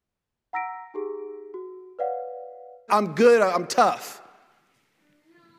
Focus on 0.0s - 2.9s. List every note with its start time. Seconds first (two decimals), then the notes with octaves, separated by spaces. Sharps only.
0.53 F#5 A#5 E6 A#6 B6 D7
0.94 D#4 G4 G#4
1.54 F#4
1.99 B4 C#5 D5 F5 F#5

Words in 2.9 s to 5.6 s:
I'm good. I'm tough.